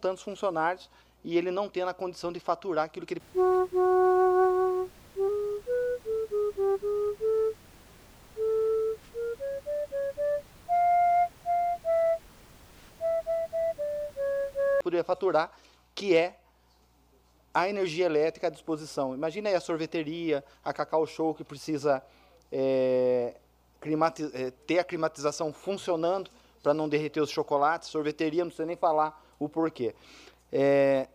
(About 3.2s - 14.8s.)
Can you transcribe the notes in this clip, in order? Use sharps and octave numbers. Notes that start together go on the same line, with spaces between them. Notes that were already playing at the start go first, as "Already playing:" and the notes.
F#4
F#4
G4
G#4
B4
A4
G#4
G4
G#4
A4
A4
A#4
C#5
D5
C#5
D5
F5
F5
E5
E5
E5
E5
D5
C#5
C#5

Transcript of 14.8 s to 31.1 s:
poderia faturar, que é a energia elétrica à disposição. Imagina aí a sorveteria, a Cacau Show que precisa é, é, ter a climatização funcionando para não derreter os chocolates, sorveteria, não precisa nem falar o porquê. É,